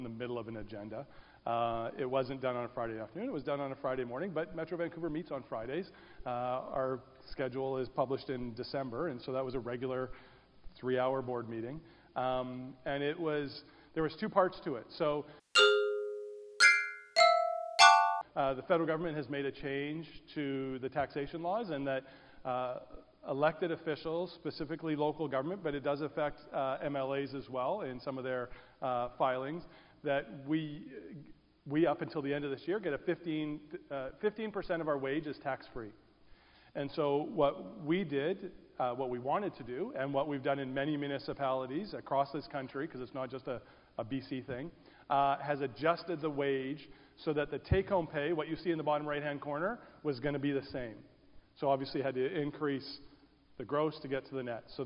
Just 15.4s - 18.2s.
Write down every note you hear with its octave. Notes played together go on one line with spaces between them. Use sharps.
G#4 C5 D#6 F6 F7
F6 F#6 G#6 C7 D7
E5 F5 E6
F5 G5 A5 C#6 D6 F#6